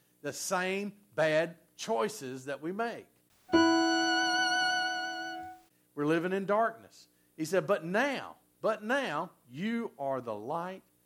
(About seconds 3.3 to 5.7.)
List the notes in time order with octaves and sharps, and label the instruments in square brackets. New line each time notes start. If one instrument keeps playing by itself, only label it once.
[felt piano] E4 [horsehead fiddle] F#5 [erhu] F#6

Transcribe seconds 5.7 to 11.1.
We're living in darkness. He said, But now, but now, you are the light.